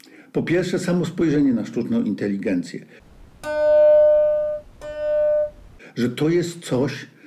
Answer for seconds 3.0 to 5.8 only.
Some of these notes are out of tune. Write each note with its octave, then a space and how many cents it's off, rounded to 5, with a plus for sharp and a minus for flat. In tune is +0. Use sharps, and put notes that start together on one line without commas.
D4 +45
D4 +40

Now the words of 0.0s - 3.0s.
po pierwsze samo spojrzenie na sztuczną inteligencję,